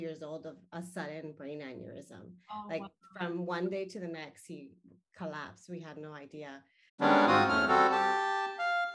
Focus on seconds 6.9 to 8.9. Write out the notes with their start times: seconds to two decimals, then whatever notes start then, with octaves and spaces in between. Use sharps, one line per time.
7.01 D#3 G3 G#3 B3 C#4 D4
7.27 G#2 C4 F4 F#4 D#6
7.49 E2 A3 C#4 F6
7.68 G3 C4 F#4 A4
7.92 G4 A5
8.59 F5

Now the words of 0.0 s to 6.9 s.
years old of a sudden brain aneurysm. Oh, like wow. from one day to the next, he collapsed. We had no idea.